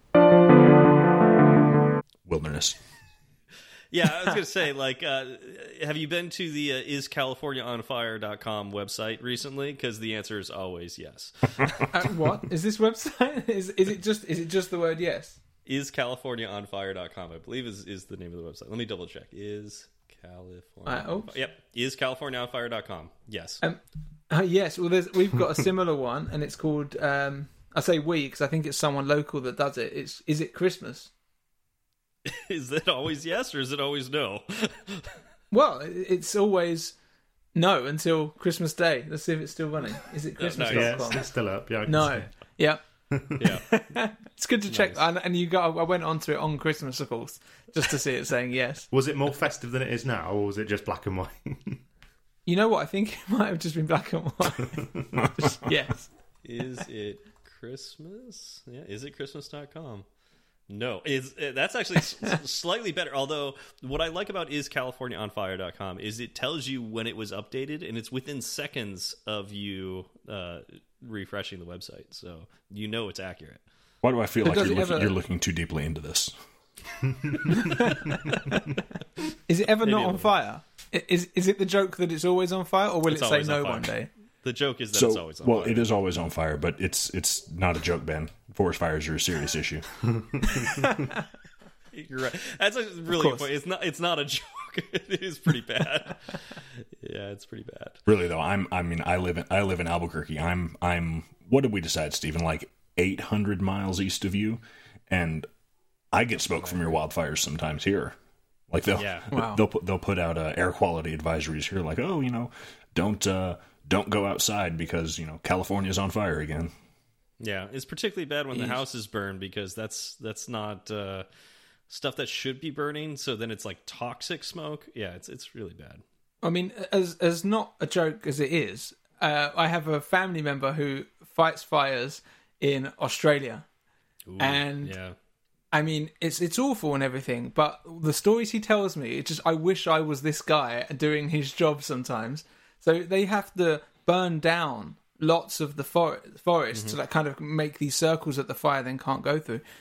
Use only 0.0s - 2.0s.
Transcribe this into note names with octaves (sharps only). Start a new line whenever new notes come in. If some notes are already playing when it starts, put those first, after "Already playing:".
F3 D4 D5
F3
D3 B3 B4
D3
D3
F3
A3
D3
D3
D3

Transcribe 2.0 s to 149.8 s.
wilderness. Yeah, I was going to say, like, uh, have you been to the uh, iscaliforniaonfire.com website recently? Because the answer is always yes. Uh, what is this website? Is is it just is it just the word yes? iscaliforniaonfire.com, I believe, is, is the name of the website. Let me double check. Is California. Uh, oops. Yep. Iscaliforniaonfire.com. Yes. Um, uh, yes, well, there's, we've got a similar one, and it's called. Um, I say we because I think it's someone local that does it. It's is it Christmas? is it always yes or is it always no? Well, it's always no until Christmas Day. Let's see if it's still running. Is it Christmas? no, Yeah, it's, it's still up. Yeah, I can No. it. Yeah. Yeah. It's good to check. And, and you got. I went onto it on Christmas, of course, just to see it saying yes. Was it more festive than it is now, or was it just black and white? You know what? I think it might have just been black and white. Just yes. Is it Christmas? Yeah. Is it Christmas.com? No, is uh, that's actually s- s- slightly better. Although what I like about is CaliforniaOnFire.com is it tells you when it was updated, and it's within seconds of you uh, refreshing the website, so you know it's accurate. Why do I feel like you're it looking, you're looking too deeply into this? Is it ever Maybe not on fire? Is is it the joke that it's always on fire, or will It's it say always on no fire. one day? The joke is that it's always on fire. well, fire. it is always on fire, but it's it's not a joke, Ben. Forest fires are a serious issue. You're right. That's a really good point. It's not. It's not a joke. it is pretty bad. yeah, it's pretty bad. Really though, I'm I mean I live in I live in Albuquerque. I'm I'm what did we decide, Stephen? Like 800 miles east of you, and I get smoke from your wildfires sometimes here. Like they'll Yeah. Wow. they'll put they'll put out uh, air quality advisories here, like oh you know don't uh, don't go outside because you know California's on fire again. Yeah, it's particularly bad when the house is burned because that's that's not uh, stuff that should be burning. So then it's like toxic smoke. Yeah, it's it's really bad. I mean, as as not a joke as it is, uh, I have a family member who fights fires in Australia, Ooh, And- yeah, I mean, it's it's awful and everything, but the stories he tells me, it just I wish I was this guy doing his job sometimes. So they have to burn down lots of the for- forest mm-hmm. to like kind of make these circles that the fire then can't go through.